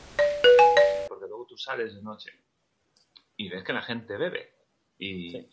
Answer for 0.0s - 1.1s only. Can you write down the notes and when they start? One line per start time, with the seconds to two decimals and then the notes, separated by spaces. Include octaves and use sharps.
0.19 D5
0.44 B4
0.59 G#5
0.77 D5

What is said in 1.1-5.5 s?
porque luego tú sales de noche y ves que la gente bebe. Y, Sí.